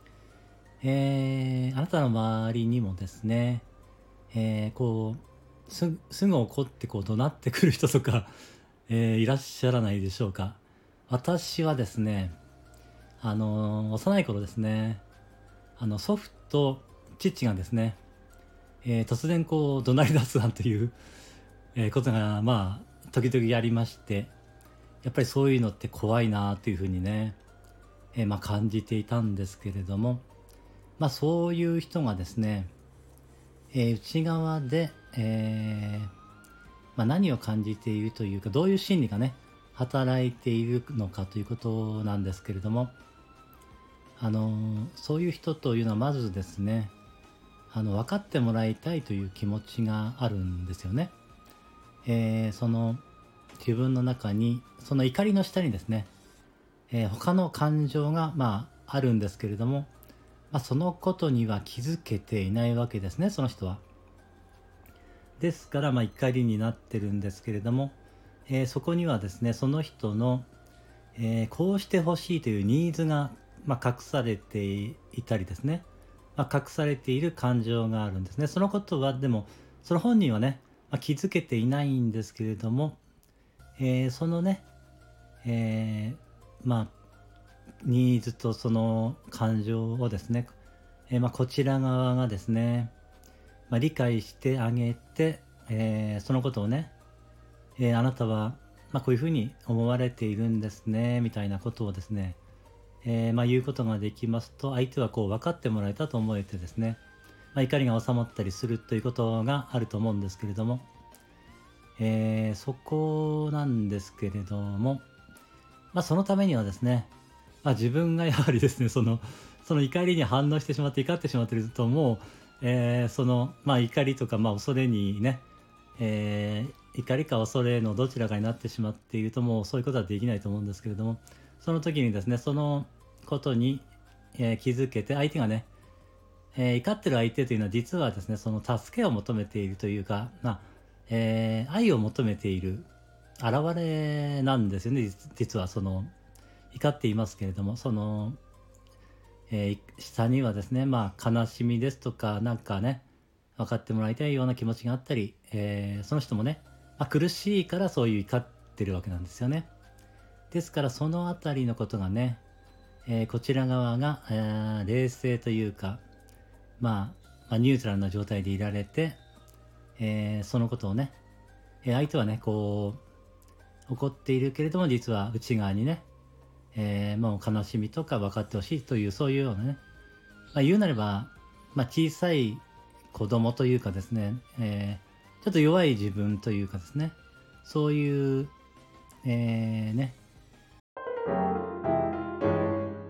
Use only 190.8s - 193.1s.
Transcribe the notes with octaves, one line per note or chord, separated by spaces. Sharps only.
C5
B4
A#4
F2 C#3 F#3 A3 G4
F4
F2 C3 E3 G#3 E4
F4
G2 E3 G#3 C#4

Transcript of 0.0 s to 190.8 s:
えーあなたの周りにもですね、えーこう、すぐ、怒ってこう怒鳴ってくる人とか、えーいらっしゃらないでしょうか。私はですね、あの幼い頃ですね、あの、祖父と父がですね、えー突然こう怒鳴り出すなんていう、えことが、まあ、時々ありまして、やっぱりそういうのって怖いなというふうにね、えまあ感じていたんですけれども、まあそういう人がですね、えー内側で、えーまあ、何を感じているというか、どういう心理がね、働いているのかということなんですけれども、あのそういう人というのはまずですね、あの、分かってもらいたいという気持ちがあるんですよね。えーその、自分の中に、その怒りの下にですね、えー他の感情が、まあ、あるんですけれども、まあ、そのことには気づけていないわけですね、その人は。ですから、まあ、怒りになってるんですけれども、えーそこにはですね、その人の、えーこうしてほしいというニーズが、まあ、隠されていたりですね、まあ、隠されている感情があるんですね。そのことは、でも、その本人はね、まあ、気づけていないんですけれども、えーそのね、えまあ、ニーズとその感情をですね、えーまあ、こちら側がですね、まあ、理解してあげて、えーそのことをね、えーあなたは、まあ、こういうふうに思われているんですね、みたいなことをですね、えまあ、言うことができますと、相手はこう分かってもらえたと思えてですね、ま、怒りが収まったりするということがあると思うんですけれども、えそこなんですけれども、ま、そのためにはですね、あ、自分がやはりですね、その、その怒りに反応してしまって怒ってしまっているともう、えーその、まあ、怒りとか、まあ、恐れにね、えー怒りか恐れのどちらかになってしまっているともうそういうことはできないと思うんですけれども、その時にですね、そのことに、えー気づけて、相手がね、え怒ってる相手というのは実はですね、その助けを求めているというか、まあ、え愛を求めている現れなんですよね、実実はその、怒っていますけれども、その、えー下にはですね、まあ、悲しみですとか、なんかね、分かってもらいたいような気持ちがあったり、えーその人もね、まあ、苦しいからそういう怒ってるわけなんですよね。ですから、そのあたりのことがね、えーこちら側が、えー冷静というか、まあ、まあ、ニュートラルな状態でいられて、えそのことをね、え相手はね、こう、怒っているけれども、実は内側にね、えーもう悲しみとか分かってほしいという、そういうようなね、まあ、言うなれば、まあ、小さい子供というかですね、えーちょっと弱い自分というかですね、そういう、えーね、